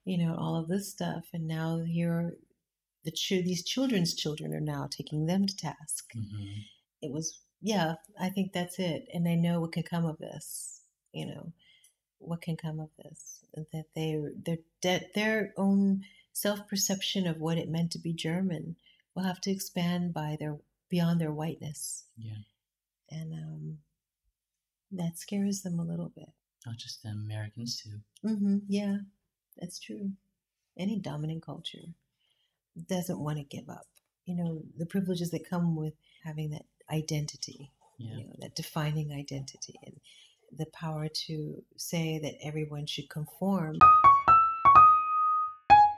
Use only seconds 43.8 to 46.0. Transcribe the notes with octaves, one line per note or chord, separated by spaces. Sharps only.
D#6
C#6
E6
C#6
D#6
G#5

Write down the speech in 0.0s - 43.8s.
you know all of this stuff. And now here the ch- these children's children are now taking them to task. Hmm it was yeah i think that's it. And they know what can come of this you know what can come of this. That they their de- their own self-perception of what it meant to be german will have to expand by their beyond their whiteness Yeah. and um, that scares them a little bit Not just the Americans too. Mm-hmm. yeah that's true any dominant culture doesn't want to give up you know the privileges that come with having that identity Yeah. you know, that defining identity and the power to say that everyone should conform.